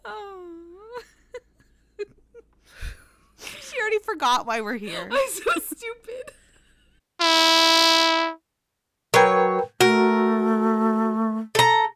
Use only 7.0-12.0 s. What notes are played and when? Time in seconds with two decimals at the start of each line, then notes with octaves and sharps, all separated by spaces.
7.21 E4
9.14 F#3 A#4 B4 C#5 G5
9.80 A3 F#4 A#4
11.55 A4 A#5